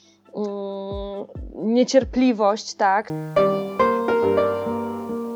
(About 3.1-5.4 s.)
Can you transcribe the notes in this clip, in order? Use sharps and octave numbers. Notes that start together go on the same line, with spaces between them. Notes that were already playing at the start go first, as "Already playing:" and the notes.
Already playing: D#3
G3 D5
A#3 C5
A#4
G2
D5
A#3
A#3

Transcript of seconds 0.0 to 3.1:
mm, niecierpliwość, tak,